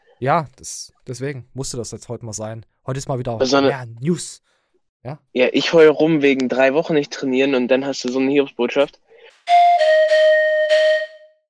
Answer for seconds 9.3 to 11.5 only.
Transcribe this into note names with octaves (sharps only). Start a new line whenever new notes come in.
F5
D#5
D#5
D#5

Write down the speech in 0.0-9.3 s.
Ja, das, deswegen musste das jetzt heute mal sein. Heute ist mal wieder Besonder- mehr News. Ja? Ja, ich heul rum wegen drei Wochen nicht trainieren und dann hast du so eine Hiobsbotschaft.